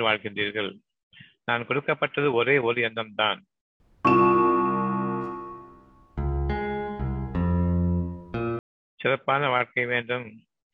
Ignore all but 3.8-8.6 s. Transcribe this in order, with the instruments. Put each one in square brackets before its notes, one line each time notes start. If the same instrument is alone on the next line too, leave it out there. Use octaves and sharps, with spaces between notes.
[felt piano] C2 F4 E7 [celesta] C#6
[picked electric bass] C#2
G#3
C2
F2
A#2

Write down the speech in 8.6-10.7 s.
சிறப்பான வாழ்க்கை வேண்டும்.